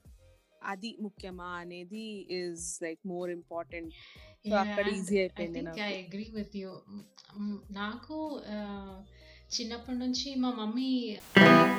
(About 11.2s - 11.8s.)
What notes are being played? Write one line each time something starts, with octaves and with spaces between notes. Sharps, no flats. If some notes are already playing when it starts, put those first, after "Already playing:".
E3 G3 B3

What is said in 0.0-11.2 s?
అది ముఖ్యమా అనేది is like more important so అక్కడ ఈజీ అయిపోయింది ఐ అగ్రీ విత్ యూ నాకు చిన్నప్పటి నుంచి మా మమ్మీ